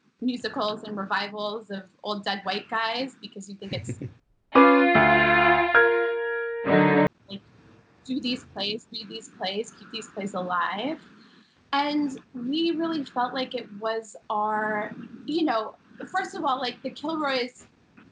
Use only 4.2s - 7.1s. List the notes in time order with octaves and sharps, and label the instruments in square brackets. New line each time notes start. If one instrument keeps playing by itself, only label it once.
[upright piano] C#4 B4 D6 [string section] F4
[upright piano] D2
A#4 F6 G#6
[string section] D3 F#3 D#4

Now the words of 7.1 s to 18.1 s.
like do these plays, read these plays, keep these plays alive. And we really felt like it was our, you know, first of all, like the Kilroys,